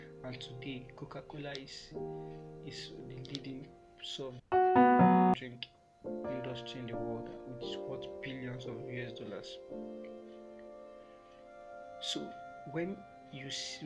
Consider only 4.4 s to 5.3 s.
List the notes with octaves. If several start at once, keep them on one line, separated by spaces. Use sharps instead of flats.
F#4
B3
F#3